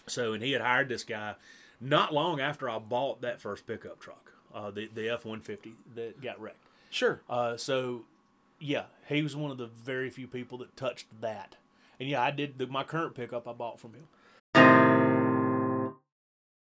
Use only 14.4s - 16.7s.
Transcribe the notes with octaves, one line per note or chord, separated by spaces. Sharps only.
A2 C3 D#3 C4